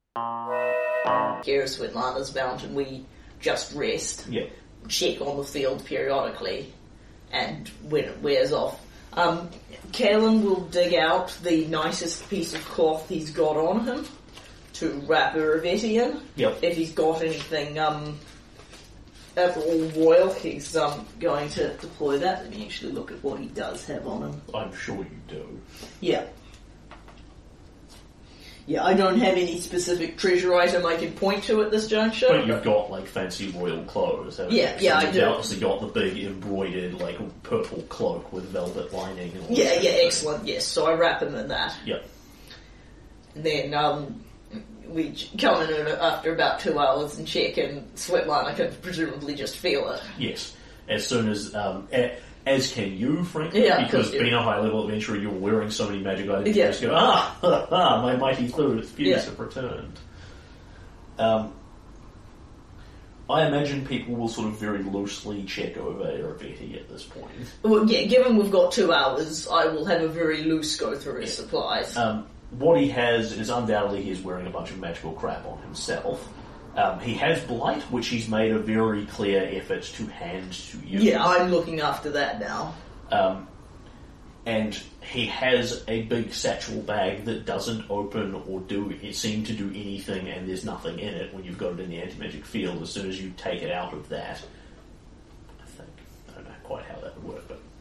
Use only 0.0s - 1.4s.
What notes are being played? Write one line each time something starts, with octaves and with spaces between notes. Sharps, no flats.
A#2
B4 D#5 E5
F2 A2 C#3